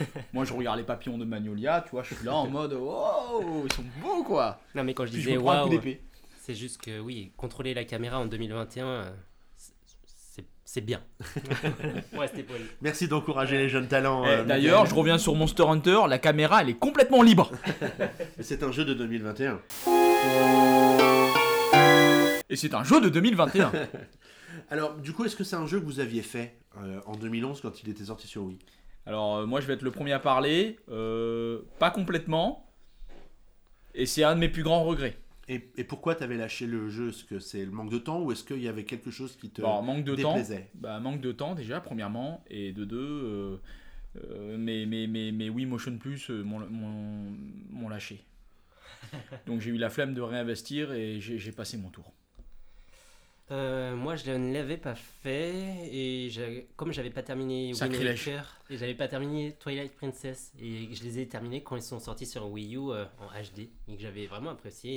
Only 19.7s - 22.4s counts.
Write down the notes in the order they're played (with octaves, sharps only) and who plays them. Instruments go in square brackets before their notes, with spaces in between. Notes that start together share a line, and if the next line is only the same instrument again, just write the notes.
[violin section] C4 G#4 G#5 [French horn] F4
[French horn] C3
[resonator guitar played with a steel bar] G4 A4 [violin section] A5 C#6
[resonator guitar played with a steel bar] A#4
[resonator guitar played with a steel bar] D3 F4 G5 [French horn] D4 [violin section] B4 G#6 B6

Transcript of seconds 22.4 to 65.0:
Et c'est un jeu de 2021. Alors, du coup, est-ce que c'est un jeu que vous aviez fait euh, en 2011 quand il était sorti sur Wii? Alors euh, moi je vais être le premier à parler, euh, pas complètement. Et c'est un de mes plus grands regrets. Et, et pourquoi t'avais lâché le jeu? Est-ce que c'est le manque de temps ou est-ce qu'il y avait quelque chose qui te Alors manque de temps. déplaisait? Bah, manque de temps déjà, premièrement, et de deux, euh, euh, mes, mes Wii Motion Plus euh, m'ont m'ont- m'ont lâché. Donc j'ai eu la flemme de réinvestir et j'ai j'ai passé mon tour. Euh, moi, je ne l'avais pas fait et comme j'avais pas terminé Wind. Waker et j'avais pas terminé Twilight Princess et je les ai terminés quand ils sont sortis sur Wii U euh, en HD et que j'avais vraiment apprécié.